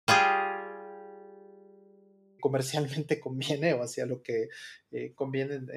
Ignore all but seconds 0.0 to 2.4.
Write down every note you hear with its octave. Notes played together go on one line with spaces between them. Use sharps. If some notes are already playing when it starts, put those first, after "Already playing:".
G3 F4 G4 G#4